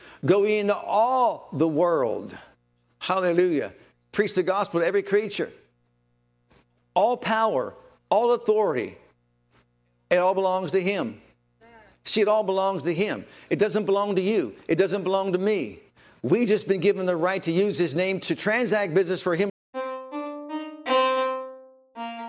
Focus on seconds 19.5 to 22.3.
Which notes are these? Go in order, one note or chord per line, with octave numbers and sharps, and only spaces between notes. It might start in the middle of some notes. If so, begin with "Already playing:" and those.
C4
D4
D#4
C4
A#3